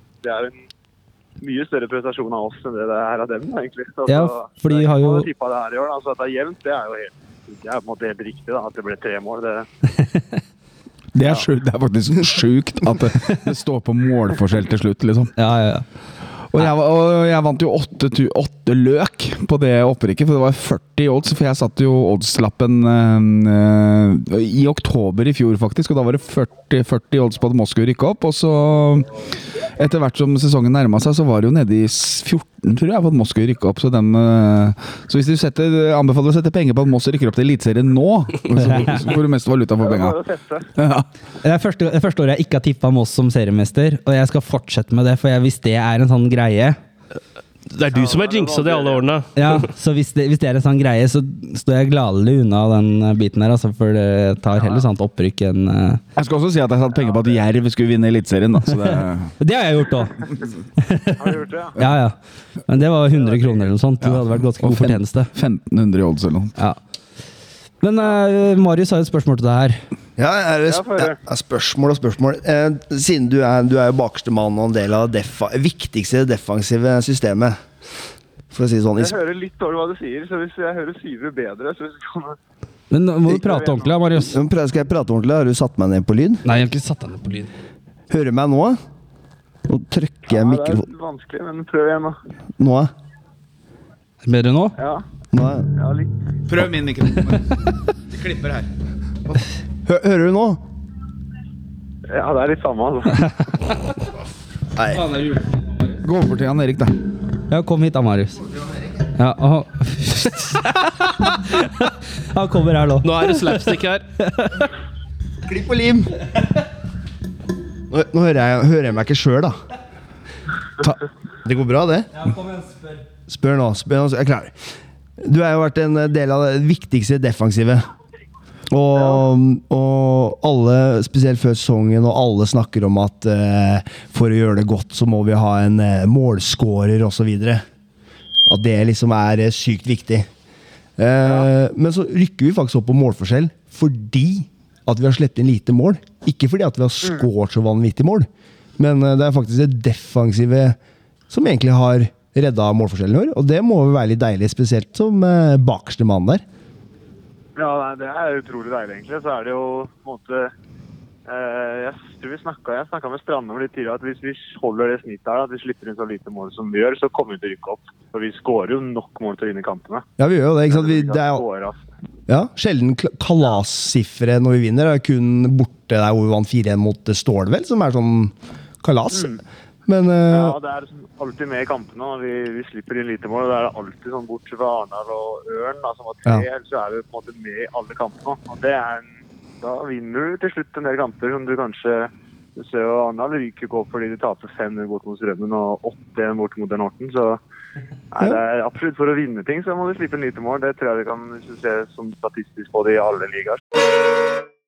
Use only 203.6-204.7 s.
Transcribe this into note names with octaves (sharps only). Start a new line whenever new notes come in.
D3 A#3 A#4 C#5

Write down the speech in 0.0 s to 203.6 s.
det er en mye større prestasjon av oss enn det det er av dem, egentlig. Så, Ja, for de har jo- av det her i år. da. så at det er jevnt, det er jo helt det er på en måte helt riktig, da, at det ble tre mål. Det, Det er, sjukt, det er faktisk sjukt at det, det står på målforskjell til slutt, liksom. Ja, ja, ja. Og jeg, og jeg vant jo åtte, åtte løk på det opprykket, for det var 40 odds. For jeg satte jo oddslappen eh, i oktober i fjor, faktisk, og da var det 40, 40 odds på at Moskva rykka opp. Og så, etter hvert som sesongen nærma seg, så var det jo nede i 14, tror jeg, at Moss Moskva rykke opp. Så, dem, eh, så hvis du setter, anbefaler å sette penger på at Moss rykker opp til Eliteserien nå, så, så får du mest valuta for penga. Ja. Det er første, det er første året jeg ikke har tippa Moss som seriemester, og jeg skal fortsette med det, for jeg, hvis det er en sånn greie Det er du som er jinxa det i alle årene. Ja, så hvis det, hvis det er en sånn greie, så står jeg gladelig unna den eh, biten her, altså, for det tar heller sånt opprykk enn uh... Jeg skal også si at jeg satte penger på at Jerv skulle vinne Eliteserien, da. Så det, Det har jeg gjort òg! Har du gjort det, ja? Ja, ja. Men det var 100 kroner eller noe sånt. Det hadde vært ganske god fortjeneste. 1500 i odds eller noe. Ja. Men uh, Marius har et spørsmål til deg her. Ja, er det sp ja, spørsmål og spørsmål. Eh, siden du er, du er jo bakerste mann og en del av det viktigste defensive systemet, for å si det sånn. Jeg hører litt dårlig hva du sier, så hvis jeg hører Syver bedre, så hvis du Men nå må du prate ordentlig, da, Marius. Skal jeg prate ordentlig? Har du satt meg ned på lyd? Nei, jeg har ikke satt deg ned på lyd. Hører du meg nå? Nå trykker jeg Ja, det er vanskelig, men prøv igjen, da. Nå? Bedre nå? Ja, Nå? ja litt. Prøv min mikrofon. Klipper her. Hø hører du nå? Ja, det er litt samme, altså. Nei. Gå over til Jan Erik, da. Ja, kom hit da, Marius. Ja, oh. Han kommer her nå. Nå er det slapstick her. Klipp og lim! Nå, nå hører, jeg, hører jeg meg ikke sjøl, da. Ta, det går bra, det? Ja, kom igjen, Spør Spør nå. Spør nå, er jeg klar. Du har jo vært en del av det viktigste defensive. Og, og alle, spesielt før sesongen, og alle snakker om at uh, for å gjøre det godt, så må vi ha en uh, målscorer osv. At det liksom er uh, sykt viktig. Eh, Men så rykker vi faktisk opp på målforskjell fordi at vi har sluppet inn lite mål. Ikke fordi at vi har skåret så vanvittig mål, men det er faktisk det defensive som egentlig har redda målforskjellen i år. Og det må jo være litt deilig, spesielt som bakerste mann der. Ja, det er utrolig deilig, egentlig. Så er det jo på en måte eh, Jeg tror vi snakket, jeg snakka med Strandum litt tidligere at hvis vi holder det snittet her, at vi slipper inn så lite mål som vi gjør, så kommer vi til å rykke opp. For vi skårer jo nok mål til å vinne kampene. Ja, vi gjør jo det. ikke sant? Vi, det er, ja, sjelden kalassifre når vi vinner. Det er kun borte der hvor vi vant 4-1 mot Stålvel Stål, vel, som er sånn kalas. Men uh... Ja, det er alltid med i kampene. Vi, vi slipper inn lite mål. Det er alltid sånn bortsett fra Arendal og Ørn, da, som var tre, Ja. så er vi på en måte med i alle kampene. Og det er en, da vinner du til slutt en del kamper som du kanskje Du ser jo Arendal ryker ikke opp fordi de taper 5-0 bort mot Strømmen og 8-1 bort mot Den Horten. Så nei, det er absolutt for å vinne ting, så må du slippe inn lite mål. Det tror jeg vi kan hvis du ser som statistisk på det i alle ligaer,